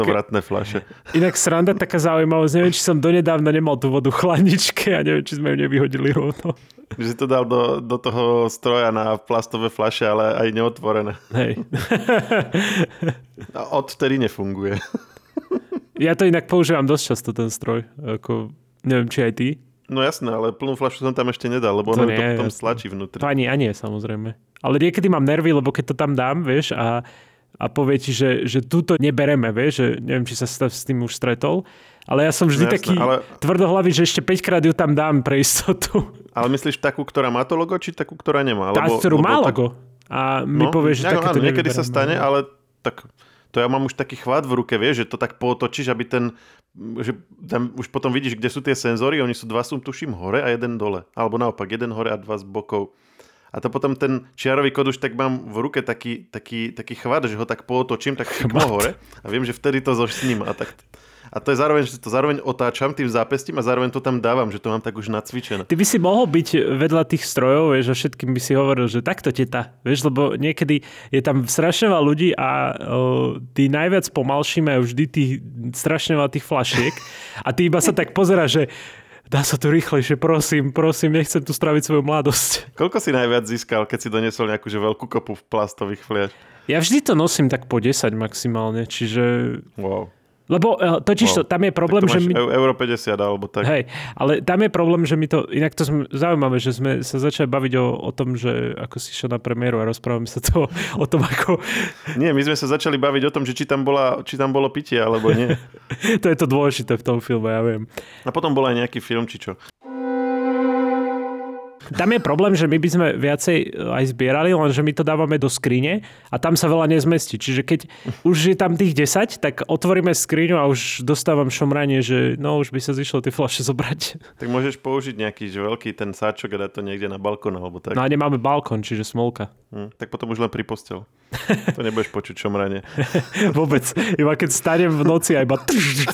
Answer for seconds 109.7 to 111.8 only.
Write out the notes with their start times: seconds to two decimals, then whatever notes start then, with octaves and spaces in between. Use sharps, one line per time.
109.88 C4 B4